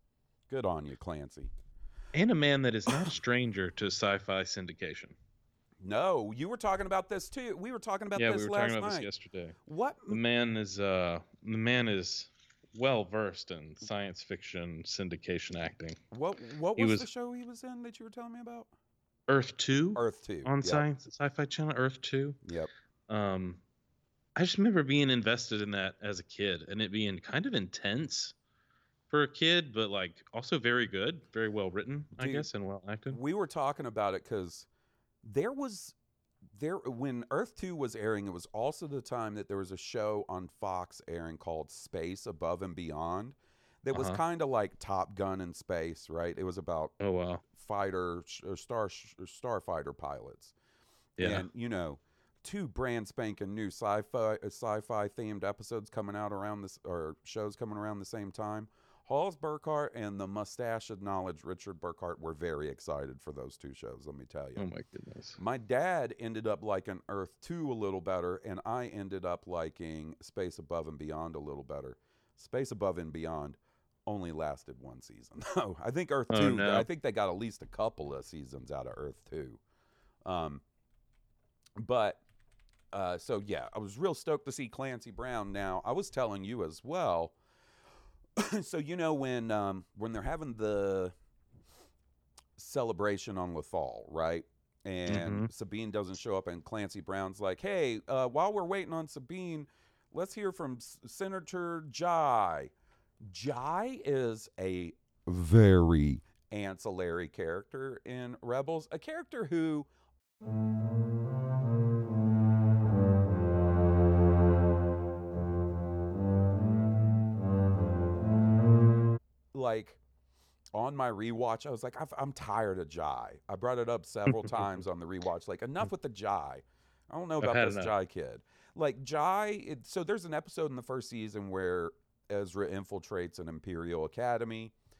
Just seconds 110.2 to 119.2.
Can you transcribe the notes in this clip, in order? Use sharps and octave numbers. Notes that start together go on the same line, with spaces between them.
A2
A#2
C3
A#2
A2
G2
F2
F2
F2
G2
A2
A2
G2
F2
A2
A#2